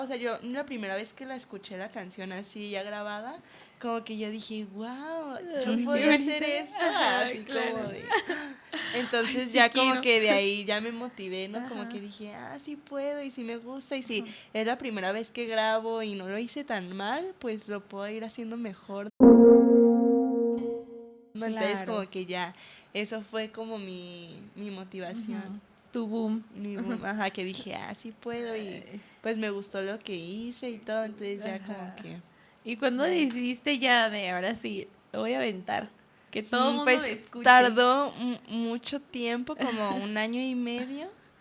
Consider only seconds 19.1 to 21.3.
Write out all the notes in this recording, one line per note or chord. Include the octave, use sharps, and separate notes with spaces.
A#3 C4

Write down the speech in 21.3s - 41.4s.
¿no? Entonces como que ya, eso fue como mi, mi motivación. Tu boom. Mi boom, ajá, que dije, ah, sí puedo y pues me gustó lo que hice y todo, entonces ya como que... ¿Y cuando decidiste ya de ahora sí, lo voy a aventar? Que todo el mundo pues, escuche. Tardó mucho tiempo, como un año y medio,